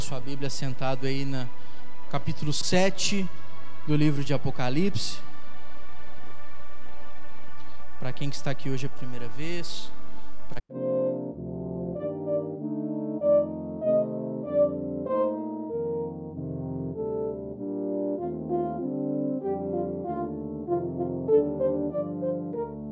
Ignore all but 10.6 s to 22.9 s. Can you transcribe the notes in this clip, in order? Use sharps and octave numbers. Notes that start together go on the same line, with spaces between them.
C3 F3 A#3 D4 C5
D2 C3 F3
G2 D#3 G3 A#3 D5
D5
D3 A3 D#4
F2 D#3 A3 D#4 D5
C3 D#3 A3 C4 D#4 D#5
F2 D3 G3 C4 D5
A#2 A3 D#4 C5
F2 D#3 A#3 A#4
F2 C3 D#3
D2 C3 G3 A4
A#2 G3 D4
D#2 D#3 A3 C4 F4
F4
D3 G3 C4
F2 D3 G3 G4
F4
D#2 D3 A3 F4
F2 C3 D#3 F4
F4
D#2 D3 G3 D4 A4
C5
G2 D3 F3 D5
C5
D2 D3 A3 A#4